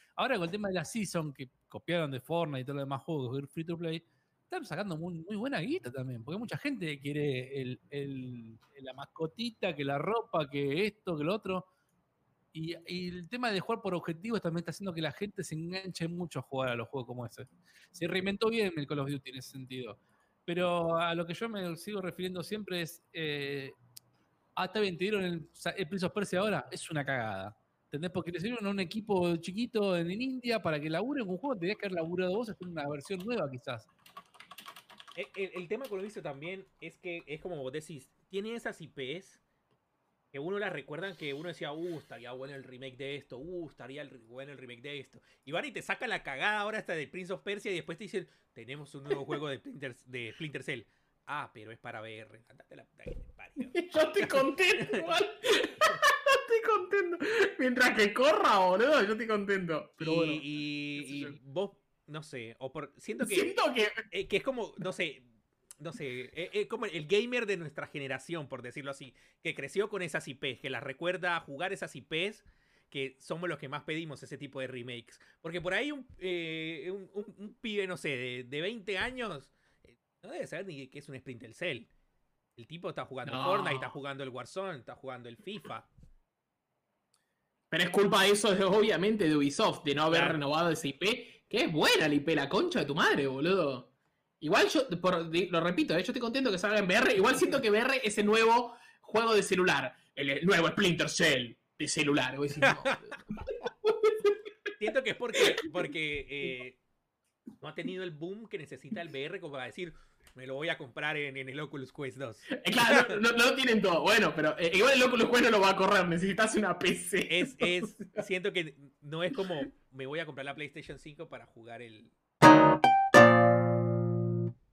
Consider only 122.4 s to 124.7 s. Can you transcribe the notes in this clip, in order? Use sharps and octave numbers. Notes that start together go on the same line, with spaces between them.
D2 D#3 F#3 D#4 G#5
G5
A#2 F3 D5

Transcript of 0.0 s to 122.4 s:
Ahora con el tema de la Season, que copiaron de Fortnite y todos los demás juegos, free to play, están sacando muy, muy buena guita también, porque mucha gente quiere el- el- la mascotita, que la ropa, que esto, que lo otro. Y, y el tema de jugar por objetivos también está haciendo que la gente se enganche mucho a jugar a los juegos como ese. Se reinventó bien el Call of Duty en ese sentido. Pero a lo que yo me sigo refiriendo siempre es. Eh, ah, está bien, te dieron el, el Prince of ahora. Es una cagada. ¿Entendés? Porque le sirvieron a un equipo chiquito en, India para que labure en un juego. Tenías que haber laburado vos hacer una versión nueva, quizás. El, el- el tema con lo visto también es que es como vos decís, tiene esas IPs que uno las recuerdan que uno decía, uh, estaría bueno el remake de esto, uh, estaría el- bueno el remake de esto. Y van y te sacan la cagada ahora hasta del Prince of Persia y después te dicen, tenemos un nuevo juego de Splinter, de Splinter Cell. Ah, pero es para VR. Andate la puta que te parió. Yo estoy contento, igual. estoy contento. Mientras que corra, boludo, yo estoy contento. Pero y, bueno. y- y vos, no sé, o por, siento que, Siento que. eh, que es como, no sé, no sé, eh, eh, como el gamer de nuestra generación, por decirlo así, que creció con esas IPs, que las recuerda a jugar esas IPs, que somos los que más pedimos ese tipo de remakes. Porque por ahí un, eh, un, un- un pibe, no sé, de, de 20 años, eh, no debe saber ni qué es un Splinter Cell. El tipo está jugando No. Fortnite, está jugando el Warzone, está jugando el FIFA. Pero es culpa de eso, de- obviamente, de Ubisoft, de no haber Claro. renovado ese IP. Que es buena la IP, la concha de tu madre, boludo. Igual yo, por- lo repito, eh, yo estoy contento que salga en VR. Igual siento que VR es el nuevo juego de celular. El, nuevo Splinter Cell de celular. Voy a decir, no, boludo. Siento que es porque, porque eh, no ha tenido el boom que necesita el VR como para decir, me lo voy a comprar en, en el Oculus Quest 2. Eh, claro, no, no- no lo tienen todo. Bueno, pero eh, igual el Oculus Quest no lo va a correr. Necesitas una PC. Es, es, siento que no es como, me voy a comprar la PlayStation 5 para jugar el,